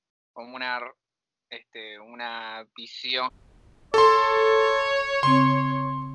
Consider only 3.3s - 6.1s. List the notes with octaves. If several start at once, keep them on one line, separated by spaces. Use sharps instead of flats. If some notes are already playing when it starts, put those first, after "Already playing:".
A4 C#5 C6
C#3 C4 C6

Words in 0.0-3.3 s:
como una este, una visión